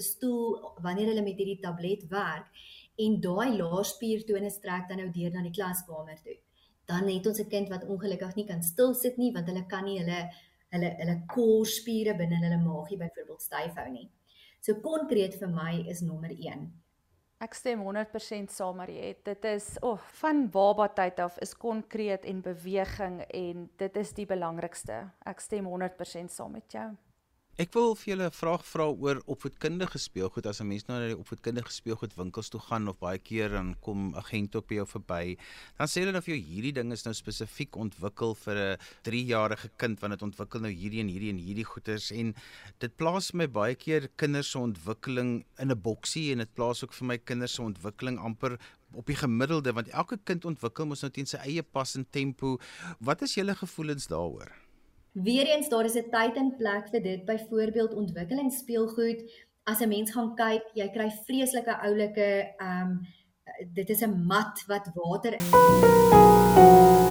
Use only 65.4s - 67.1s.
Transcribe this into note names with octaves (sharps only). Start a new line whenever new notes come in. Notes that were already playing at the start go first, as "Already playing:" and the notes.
Already playing: F3
B4 B5
B1
A#4 A#5
B1 G#4 G#5
F3 F#4 F#5